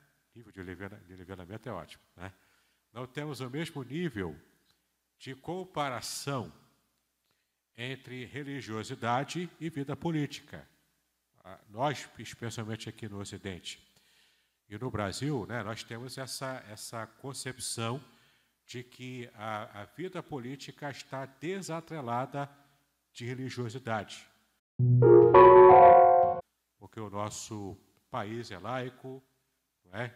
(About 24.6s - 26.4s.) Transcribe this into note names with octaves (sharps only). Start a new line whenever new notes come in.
B2
F4 G#4 A#4
F#4 A#4 C#5 A5 B5 C#6
C5 F5 F#5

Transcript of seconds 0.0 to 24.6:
Nível de nivelamento é ótimo, né? Não temos o mesmo nível de comparação entre religiosidade e vida política. Ah, nós, especialmente aqui no Ocidente, e no Brasil, né, nós temos essa, essa concepção de que a, a vida política está desatrelada de religiosidade,